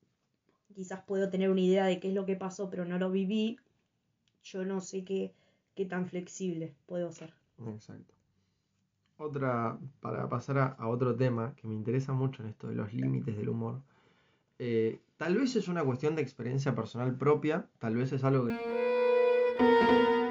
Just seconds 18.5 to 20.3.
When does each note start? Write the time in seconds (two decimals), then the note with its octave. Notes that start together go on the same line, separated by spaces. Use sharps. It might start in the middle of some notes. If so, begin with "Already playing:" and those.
Already playing: A#3
18.70 B4
19.58 B3 A#4
19.81 A#3
19.89 B3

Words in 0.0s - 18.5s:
quizás puedo tener una idea de qué es lo que pasó, pero no lo viví. Yo no sé qué qué tan flexible puedo ser. Exacto. Otra, para pasar a, otro tema que me interesa mucho en esto de los límites del humor, eh, tal vez es una cuestión de experiencia personal propia, tal vez es algo que